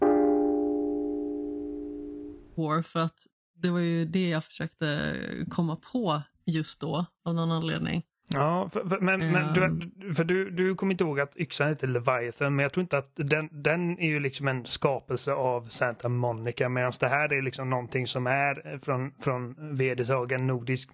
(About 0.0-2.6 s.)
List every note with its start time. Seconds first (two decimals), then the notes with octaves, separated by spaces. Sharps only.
0.02 D4 F4 G4 G#4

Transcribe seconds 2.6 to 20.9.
War. För att det var ju det jag försökte komma på just då. Av någon anledning. Ja, för, för, men, men Ehm. du, för du, du kommer inte ihåg att yxan heter Leviathan, men jag tror inte att den, den är ju liksom en skapelse av Santa Monica, medan det här är liksom någonting som är från, från vedertagen nordisk